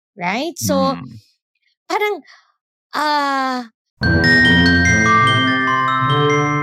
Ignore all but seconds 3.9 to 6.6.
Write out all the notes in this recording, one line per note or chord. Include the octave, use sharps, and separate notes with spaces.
E2 G6
A#6
F2 G7
G6
A2 C7
D6
C3 G7
A6
C6
E6
D3 G7
C7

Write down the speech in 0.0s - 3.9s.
Right? So, Mm. parang, ah,